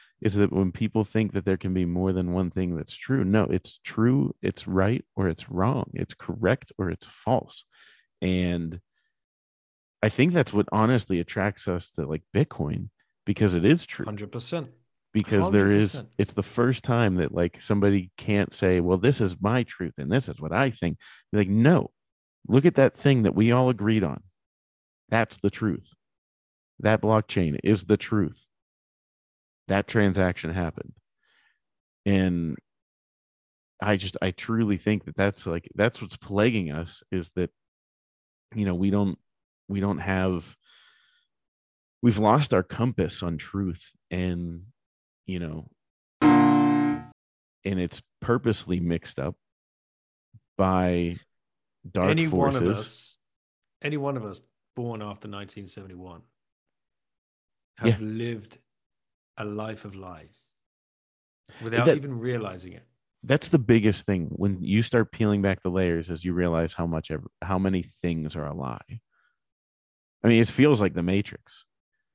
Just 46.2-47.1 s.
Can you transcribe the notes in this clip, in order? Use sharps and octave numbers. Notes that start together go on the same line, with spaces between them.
A#2 D3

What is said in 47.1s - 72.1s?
and it's purposely mixed up by dark any forces one of us, any one of us born after 1971, have Yeah. lived a life of lies without that- even realizing it. that's the biggest thing when you start peeling back the layers as you realize how much ever how many things are a lie i mean it feels like the matrix